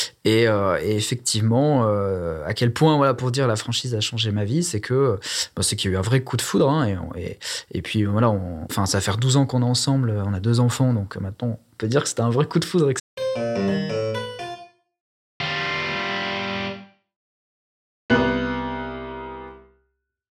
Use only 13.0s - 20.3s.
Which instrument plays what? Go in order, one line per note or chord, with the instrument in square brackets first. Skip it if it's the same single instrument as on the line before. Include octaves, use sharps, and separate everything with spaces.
[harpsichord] C5
A#2
G2
D#3
A2
B4
F4
[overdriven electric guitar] G3 F4
[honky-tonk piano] C2 B3 F#6